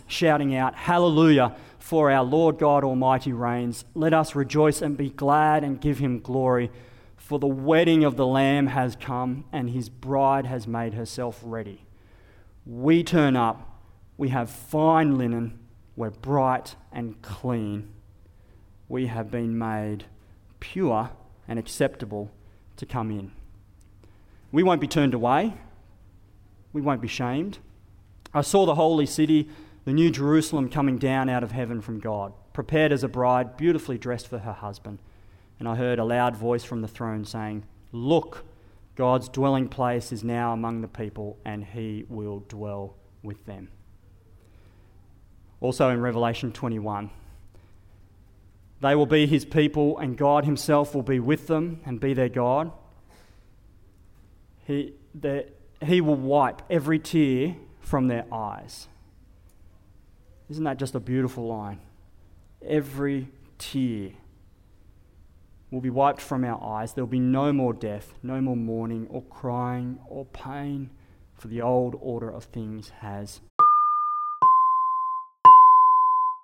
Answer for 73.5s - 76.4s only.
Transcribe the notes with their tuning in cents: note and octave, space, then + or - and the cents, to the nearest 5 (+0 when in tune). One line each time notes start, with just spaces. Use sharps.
D6 +45
C6 -20
C6 -45